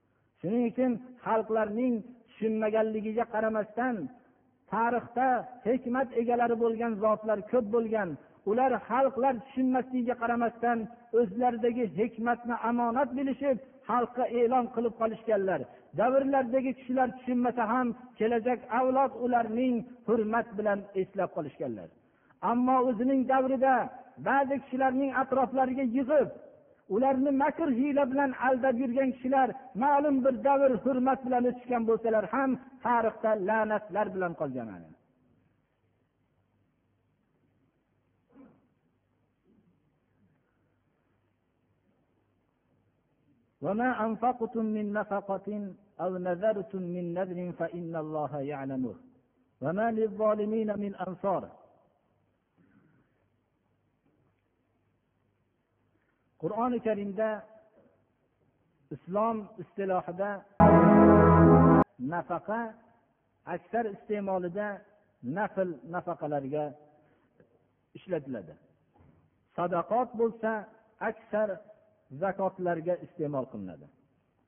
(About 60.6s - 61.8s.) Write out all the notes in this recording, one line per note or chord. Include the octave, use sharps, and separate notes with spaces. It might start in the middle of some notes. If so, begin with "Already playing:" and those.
Already playing: F2 E3 G#3 E4
E2 E3 G#3 C4